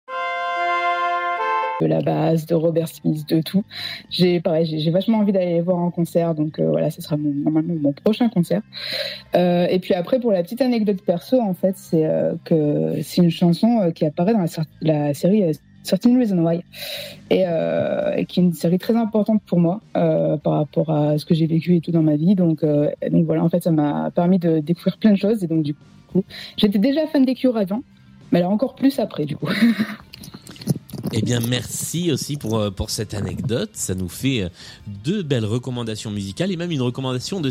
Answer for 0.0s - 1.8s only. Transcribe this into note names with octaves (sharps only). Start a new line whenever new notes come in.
C5 F5
F4
A4 C5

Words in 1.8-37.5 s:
la base, de Robert Smith, de tout. J'ai pareil, j'ai vachement envie d'aller les voir en concert, donc euh, voilà, ce sera mon, normalement mon prochain concert. Euh, et puis après pour la petite anecdote perso, en fait, c'est euh, que c'est une chanson euh, qui apparaît dans la, série euh, Certain Reason Why, et, euh, et qui est une série très importante pour moi euh, par rapport à ce que j'ai vécu et tout dans ma vie. Donc euh, donc voilà, en fait, ça m'a permis de découvrir plein de choses, et donc du coup, j'étais déjà fan des Cure avant. Mais alors encore plus après, du coup. Eh bien, merci aussi pour, euh, pour cette anecdote. Ça nous fait euh, deux belles recommandations musicales et même une recommandation de